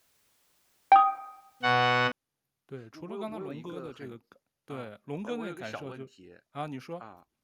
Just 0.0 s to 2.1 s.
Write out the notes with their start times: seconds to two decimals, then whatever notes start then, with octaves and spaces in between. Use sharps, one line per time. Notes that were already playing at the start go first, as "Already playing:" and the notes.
0.92 G5 D#6
1.62 B2 F#5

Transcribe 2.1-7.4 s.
对，除了刚刚龙哥的这个，对龙哥那个感受就啊，你说啊，